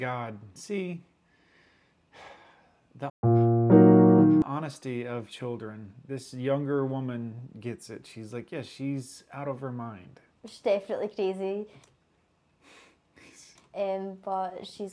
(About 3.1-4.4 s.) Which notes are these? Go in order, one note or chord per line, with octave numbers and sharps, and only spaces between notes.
A#2
F#3 A#3 D#4 F#4
D#3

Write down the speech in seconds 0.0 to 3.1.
God. See, the